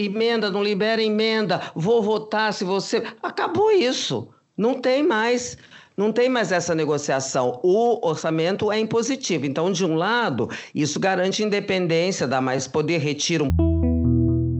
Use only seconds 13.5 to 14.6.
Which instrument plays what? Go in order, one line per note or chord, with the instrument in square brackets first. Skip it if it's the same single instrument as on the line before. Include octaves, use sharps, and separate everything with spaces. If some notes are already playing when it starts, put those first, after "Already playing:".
Already playing: [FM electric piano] E2
E4
B3
B2
B2